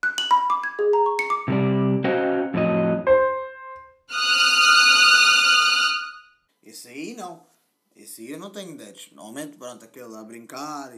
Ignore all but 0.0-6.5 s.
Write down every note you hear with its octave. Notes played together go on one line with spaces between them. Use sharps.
F#6
F#7
B5
D6
G#6
G#4
A#5
C#6
C#7
D6
C3 G3 D5
C#4 F#4 C5 D#5 F5 G5
F2 A2 F#3 D#5
C5
D#6 F6 F#6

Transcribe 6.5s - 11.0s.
Esse aí não. Esse eu não tenho dates. Normalmente, pronto, aquele a brincar